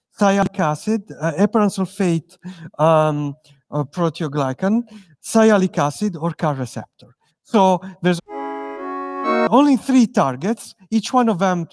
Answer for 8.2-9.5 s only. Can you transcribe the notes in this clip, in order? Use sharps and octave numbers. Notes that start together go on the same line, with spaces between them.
C#4 E4 G#4
C#4 F#4
A#3 D#4 F#4 C#6 E6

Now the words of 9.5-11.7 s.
only three targets. Each one of them,